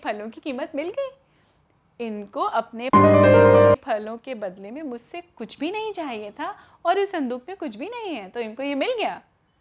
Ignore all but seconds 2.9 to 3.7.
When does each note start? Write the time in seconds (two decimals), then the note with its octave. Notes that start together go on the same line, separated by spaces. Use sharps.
2.93 G#2 G3 D4 C6
3.03 D#5
3.13 D5
3.23 C5
3.34 A#4
3.44 C5
3.54 D5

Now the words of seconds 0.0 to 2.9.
फलों की कीमत मिल गई। इनको अपने